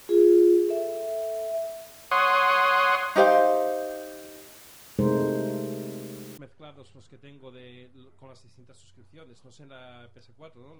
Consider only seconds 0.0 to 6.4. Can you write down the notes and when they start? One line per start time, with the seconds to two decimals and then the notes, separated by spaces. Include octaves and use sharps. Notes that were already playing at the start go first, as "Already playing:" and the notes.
0.09 F4 G#4
0.69 A4 E5
2.11 C#5 F#5 C6 D#6
3.16 D#4 G4 C5 F5
4.99 C3 G#3 A3 D#4 A#4 C5